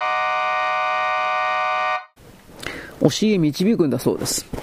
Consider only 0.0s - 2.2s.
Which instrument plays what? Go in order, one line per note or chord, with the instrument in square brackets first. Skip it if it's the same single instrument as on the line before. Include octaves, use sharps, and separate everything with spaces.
[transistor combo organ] D#5 F#5 A#5 C6 D6